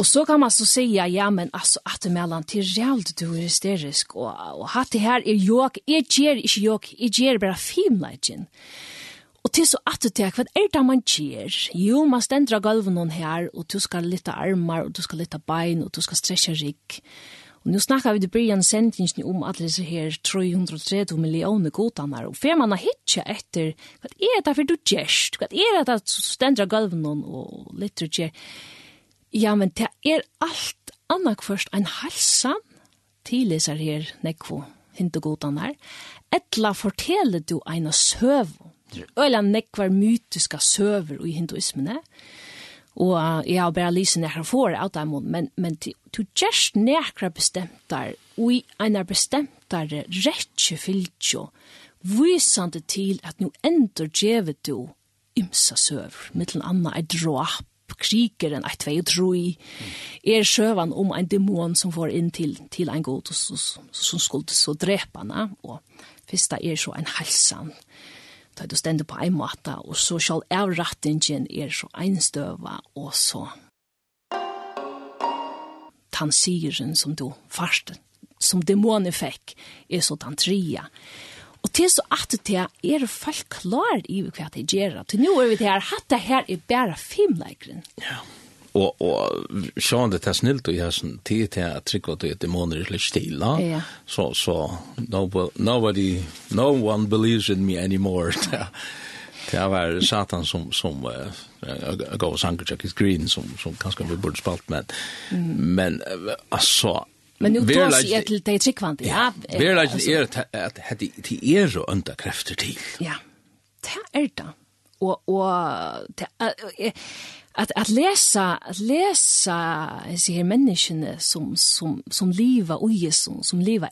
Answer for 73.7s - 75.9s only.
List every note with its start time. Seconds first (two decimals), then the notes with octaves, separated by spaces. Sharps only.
74.31 F4 G4
74.77 C#3
75.20 D#3 C#4 A#5